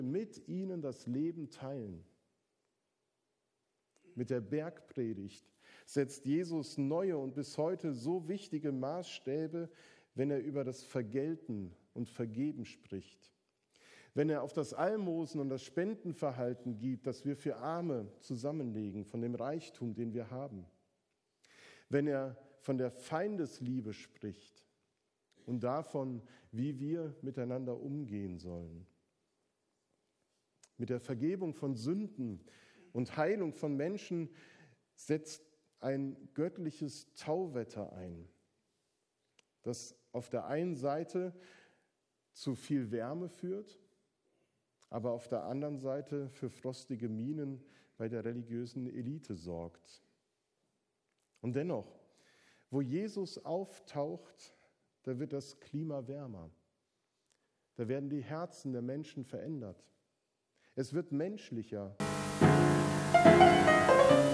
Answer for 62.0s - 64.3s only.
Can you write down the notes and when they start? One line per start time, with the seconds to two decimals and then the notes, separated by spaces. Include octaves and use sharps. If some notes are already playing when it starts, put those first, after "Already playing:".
Already playing: G1 G#3
62.41 G1 F2 D3 F3 G#3
63.14 F5
63.25 G1 F2 D3 F3 G#3 E5
63.40 F#5
63.46 F5
63.67 D#5
63.89 C5
63.99 C#5
64.09 C#3 D5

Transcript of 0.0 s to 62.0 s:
mit ihnen das Leben teilen. Mit der Bergpredigt setzt Jesus neue und bis heute so wichtige Maßstäbe, wenn er über das Vergelten und Vergeben spricht wenn er auf das Almosen und das Spendenverhalten gibt, das wir für Arme zusammenlegen, von dem Reichtum, den wir haben, wenn er von der Feindesliebe spricht und davon, wie wir miteinander umgehen sollen, mit der Vergebung von Sünden und Heilung von Menschen setzt ein göttliches Tauwetter ein, das auf der einen Seite zu viel Wärme führt aber auf der anderen Seite für frostige Minen bei der religiösen Elite sorgt. Und dennoch, wo Jesus auftaucht, da wird das Klima wärmer. Da werden die Herzen der Menschen verändert. Es wird menschlicher